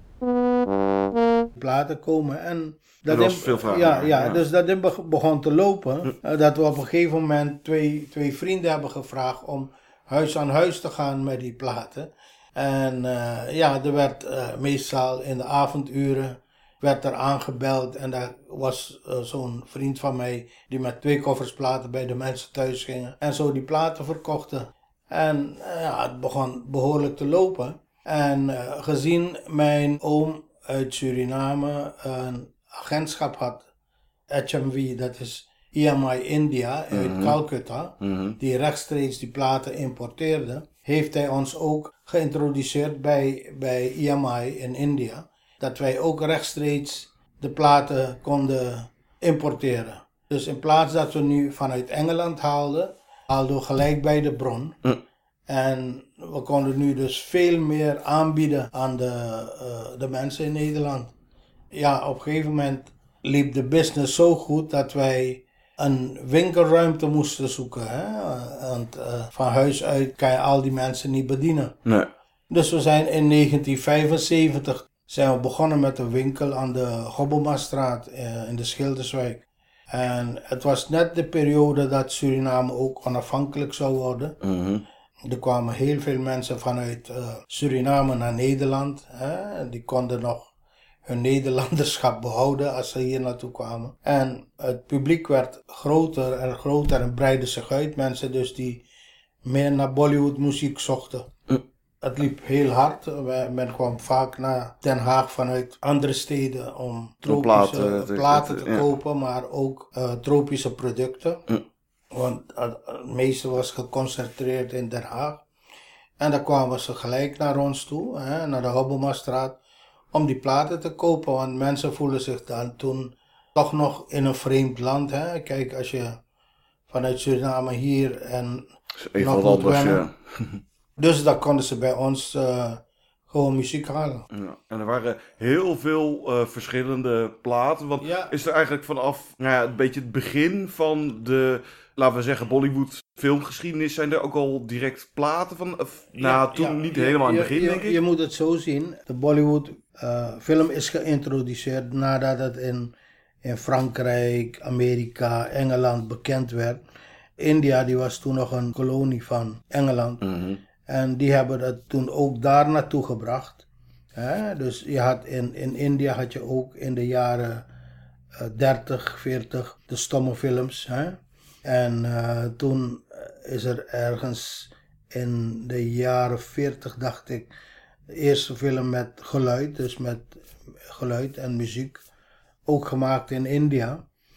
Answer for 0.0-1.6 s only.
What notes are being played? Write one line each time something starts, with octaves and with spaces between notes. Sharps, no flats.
B3
G2
A#3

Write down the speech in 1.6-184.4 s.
platen komen. En dat, was in, veel vraag. Ja, ja, ja, dus dat begon te lopen. Hm. Dat we op een gegeven moment twee, twee vrienden hebben gevraagd om huis aan huis te gaan met die platen. En uh, ja, er werd uh, meestal in de avonduren werd er aangebeld en daar was zo'n vriend van mij die met twee koffers platen bij de mensen thuis gingen en zo die platen verkochten. En uh, ja, het begon behoorlijk te lopen. En uh, gezien mijn oom uit Suriname een agentschap had, HMV, dat is EMI India uit Mhm. Calcutta, Mhm. die rechtstreeks die platen importeerde, heeft hij ons ook geïntroduceerd bij, bij EMI in India. dat wij ook rechtstreeks de platen konden importeren. Dus in plaats dat we nu vanuit Engeland haalden, haalden we gelijk bij de bron. En we konden nu dus veel meer aanbieden aan de, eh, de mensen in Nederland. Ja, op een gegeven moment liep de business zo goed dat wij een winkelruimte moesten zoeken. Hè? Want eh, van huis uit kan je al die mensen niet bedienen. Nee. Dus we zijn in 1975 zijn we begonnen met een winkel aan de Gobbelmastraat eh, in de Schilderswijk. En het was net de periode dat Suriname ook onafhankelijk zou worden. Mhm. Er kwamen heel veel mensen vanuit eh, Suriname naar Nederland. Hè? Die konden nog hun Nederlanderschap behouden als ze hier naartoe kwamen. En het publiek werd groter en groter en breidde zich uit. Mensen dus die meer naar Bollywood muziek zochten. Het liep heel hard. Men kwam vaak naar Den Haag vanuit andere steden om tropische platen platen te- te, ja. kopen, maar ook eh, tropische producten. Want het het meeste was geconcentreerd in Den Haag. En dan kwamen ze gelijk naar ons toe, hè, naar de Hobbelmastraat, om die platen te kopen. Want mensen voelen zich dan toen toch nog in een vreemd land. Hè. Kijk, als je vanuit Suriname hier en Even Nog wat wennen. ja. dus dan konden ze bij ons eh, gewoon muziek halen. Ja, En er waren heel veel eh, verschillende platen. Want Ja. is er eigenlijk vanaf nou ja, een beetje het begin van de, laten we zeggen, Bollywood filmgeschiedenis, zijn er ook al direct platen van? Of, nou, toen niet helemaal in het begin, je, denk ik. Je moet het zo zien. De Bollywood eh, film is geïntroduceerd nadat het in, in Frankrijk, Amerika, Engeland bekend werd. India die was toen nog een kolonie van Engeland. Mhm. En die hebben het toen ook daar naartoe gebracht. Hè? Dus je had in, in India had je ook in de jaren eh, 30, 40 de stomme films. Hè? En eh, toen is er ergens in de jaren 40, dacht ik, de eerste film met geluid, dus met geluid en muziek, ook gemaakt in India.